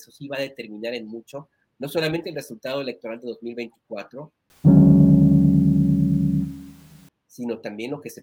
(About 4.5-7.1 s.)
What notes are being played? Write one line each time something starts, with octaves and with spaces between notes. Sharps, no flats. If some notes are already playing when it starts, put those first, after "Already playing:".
D#2 D3 D#3 F#3 G#3 C#4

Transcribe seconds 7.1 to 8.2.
sino también lo que se